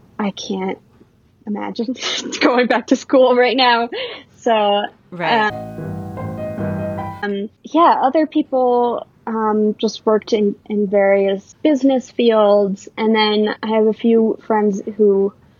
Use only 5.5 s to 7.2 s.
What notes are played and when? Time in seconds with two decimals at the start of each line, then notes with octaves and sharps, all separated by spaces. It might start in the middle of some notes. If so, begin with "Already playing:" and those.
Already playing: A1 D#5 F#5
5.78 G2 E3
6.17 A1 C5
6.37 D#5
6.58 G2 E3 D#5
6.79 D#5
6.98 G5 B5